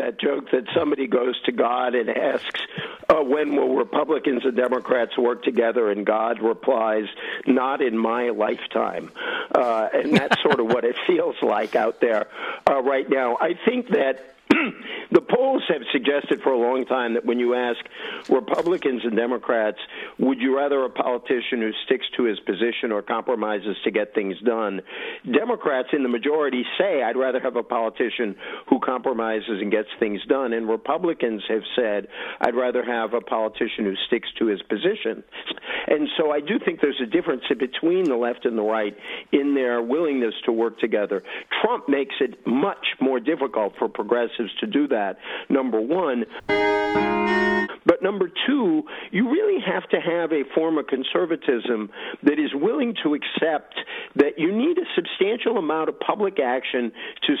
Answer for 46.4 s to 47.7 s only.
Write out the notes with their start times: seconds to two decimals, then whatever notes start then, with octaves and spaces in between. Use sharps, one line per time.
46.49 D#4 G#4
46.95 G#3 D#4 F4
47.27 F#4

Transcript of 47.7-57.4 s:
But number two, you really have to have a form of conservatism that is willing to accept that you need a substantial amount of public action to